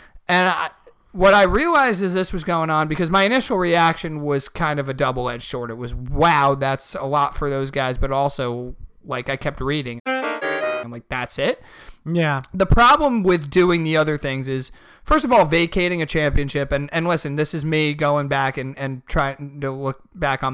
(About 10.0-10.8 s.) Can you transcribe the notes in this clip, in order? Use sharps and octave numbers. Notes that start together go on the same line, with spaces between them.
C4
A3 A#3 D4 D#4
D3 D#3 G4 C#5
D#2 B2 D#5